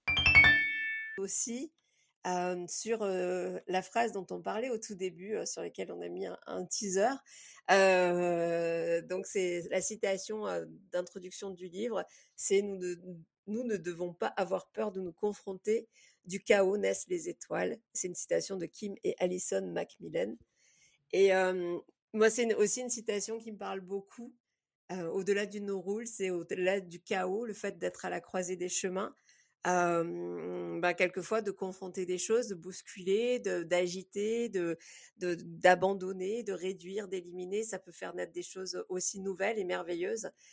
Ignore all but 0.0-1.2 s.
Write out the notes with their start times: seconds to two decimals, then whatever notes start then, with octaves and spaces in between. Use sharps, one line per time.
0.08 D7
0.17 G7
0.26 E7
0.35 C#7
0.44 A6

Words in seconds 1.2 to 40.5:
aussi euh, sur euh, la phrase dont on parlait au tout début, euh, sur laquelle on a mis un, teaser. donc c'est la citation d'introduction du livre, c'est nous ne, nous ne devons pas avoir peur de nous confronter. Du chaos naissent les étoiles. C'est une citation de Kim et Alison Macmillan. Et moi, c'est aussi une citation qui me parle beaucoup. au-delà du no rule, c'est au-delà du chaos, le fait d'être à la croisée des chemins euh, bah, quelquefois de confronter des choses, de bousculer, d'agiter, de d'abandonner, de, réduire, d'éliminer, ça peut faire naître des choses aussi nouvelles et merveilleuses.